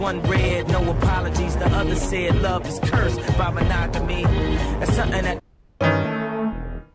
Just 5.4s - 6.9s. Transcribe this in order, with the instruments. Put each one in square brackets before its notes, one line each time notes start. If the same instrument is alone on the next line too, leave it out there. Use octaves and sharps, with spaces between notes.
[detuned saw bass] G2 [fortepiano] D#3 E3 C#4
[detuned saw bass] A3
E1